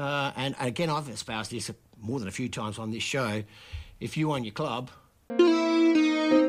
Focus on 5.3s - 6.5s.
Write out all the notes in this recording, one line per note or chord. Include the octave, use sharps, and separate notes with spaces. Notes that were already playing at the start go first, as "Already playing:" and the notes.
Already playing: A#3 C4
F4
E4
D#4
C4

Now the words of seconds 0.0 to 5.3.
Uh, and again, I've espoused this more than a few times on this show. If you own your club,